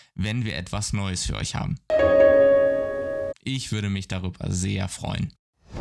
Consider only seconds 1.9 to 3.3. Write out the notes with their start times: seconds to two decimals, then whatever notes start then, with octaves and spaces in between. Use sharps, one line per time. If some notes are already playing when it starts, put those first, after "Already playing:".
Already playing: D#5
1.99 C#5
2.20 C#5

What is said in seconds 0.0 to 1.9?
wenn wir etwas Neues für euch haben.